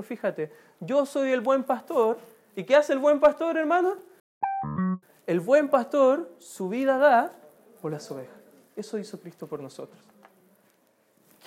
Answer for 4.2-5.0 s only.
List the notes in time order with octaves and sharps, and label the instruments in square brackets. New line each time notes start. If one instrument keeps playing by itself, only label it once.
[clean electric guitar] G5
D2
F#3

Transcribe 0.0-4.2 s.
Fíjate, yo soy el buen pastor. ¿Y qué hace el buen pastor, hermanos?